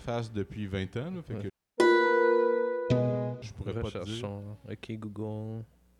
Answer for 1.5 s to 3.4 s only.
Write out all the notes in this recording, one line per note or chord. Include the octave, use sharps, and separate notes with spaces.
A#3 F4 A#4 B4
B2 G#3 B3 D#5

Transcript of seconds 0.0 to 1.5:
face depuis 20 ans, là, fait que Ouais.